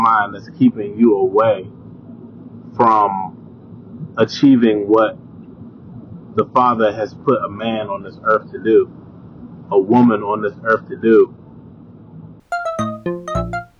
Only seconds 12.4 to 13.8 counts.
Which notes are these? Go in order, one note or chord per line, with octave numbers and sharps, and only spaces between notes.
F5
E5
A2 D#5
F3
D#5
A#1 E5
F5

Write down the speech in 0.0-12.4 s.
mind that's keeping you away from achieving what the Father has put a man on this earth to do, a woman on this earth to do.